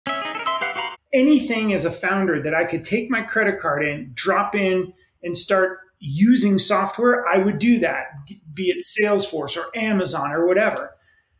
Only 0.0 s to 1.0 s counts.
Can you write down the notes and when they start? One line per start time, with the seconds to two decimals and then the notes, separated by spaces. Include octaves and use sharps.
0.07 C#4 E5
0.22 D#4 G#4
0.35 A4 A#4
0.46 E5 C6 E6
0.61 G4 B4 F5 F#5
0.76 F#4 G4 F5 A#5 B5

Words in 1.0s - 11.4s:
anything as a founder that I could take my credit card in, drop in, and start using software, I would do that, be it Salesforce or Amazon or whatever.